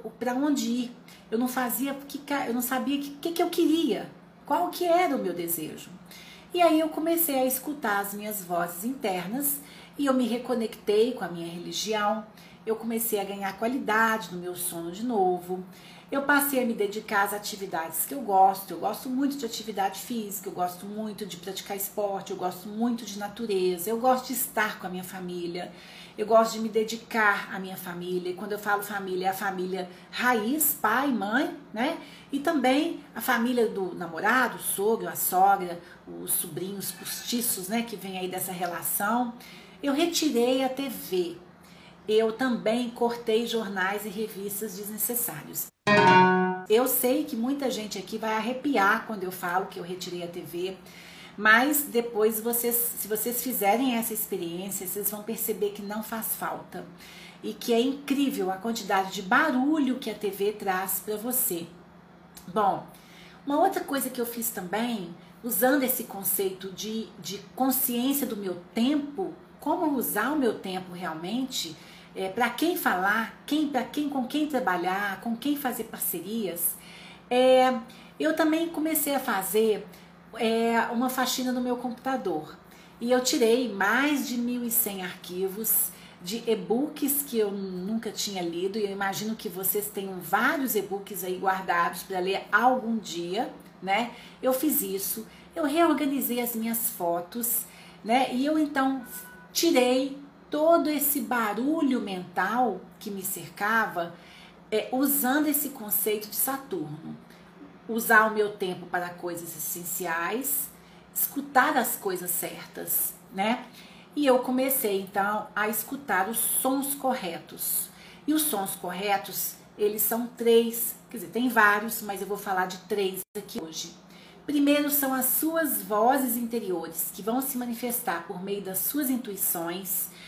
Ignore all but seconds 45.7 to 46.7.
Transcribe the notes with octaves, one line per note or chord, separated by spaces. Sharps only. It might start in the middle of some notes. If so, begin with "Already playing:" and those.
G#3
F#3
F#3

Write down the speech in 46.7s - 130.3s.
Eu sei que muita gente aqui vai arrepiar quando eu falo que eu retirei a TV, mas depois vocês, se vocês fizerem essa experiência, vocês vão perceber que não faz falta e que é incrível a quantidade de barulho que a TV traz para você. Bom, uma outra coisa que eu fiz também, usando esse conceito de, de consciência do meu tempo, como usar o meu tempo realmente, é, para quem falar, quem, para quem, com quem trabalhar, com quem fazer parcerias. É, eu também comecei a fazer é, uma faxina no meu computador e eu tirei mais de 1.100 arquivos de e-books que eu nunca tinha lido e eu imagino que vocês tenham vários e-books aí guardados para ler algum dia, né? Eu fiz isso, eu reorganizei as minhas fotos, né? E eu então tirei todo esse barulho mental que me cercava, é, usando esse conceito de Saturno. Usar o meu tempo para coisas essenciais, escutar as coisas certas, né? E eu comecei então a escutar os sons corretos. E os sons corretos, eles são três, quer dizer, tem vários, mas eu vou falar de três aqui hoje. Primeiro são as suas vozes interiores, que vão se manifestar por meio das suas intuições,